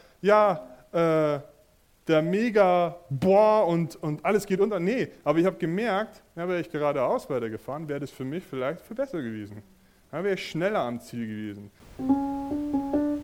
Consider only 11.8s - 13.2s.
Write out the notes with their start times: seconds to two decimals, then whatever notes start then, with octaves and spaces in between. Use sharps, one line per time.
11.99 C4
12.09 C#4
12.51 D4
12.73 C#4
12.93 D4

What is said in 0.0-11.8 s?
ja, äh, der mega boah und, und alles geht unter. Nee, aber ich habe gemerkt, ja, wäre ich geradeaus weitergefahren, wäre das für mich vielleicht viel besser gewesen. Da wäre ich schneller am Ziel gewesen.